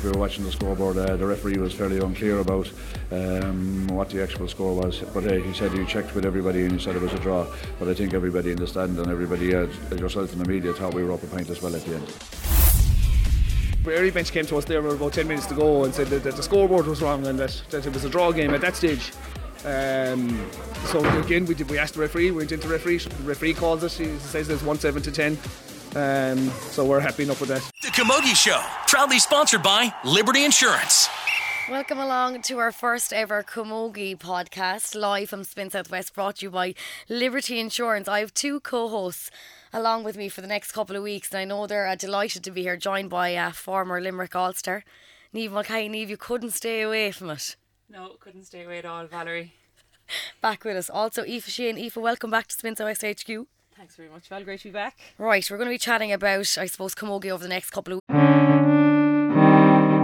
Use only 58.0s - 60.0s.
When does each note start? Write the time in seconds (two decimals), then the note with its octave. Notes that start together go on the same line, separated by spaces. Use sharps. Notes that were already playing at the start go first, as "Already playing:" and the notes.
58.11 D3 C#4
58.66 D4
59.32 D#3 G3 C4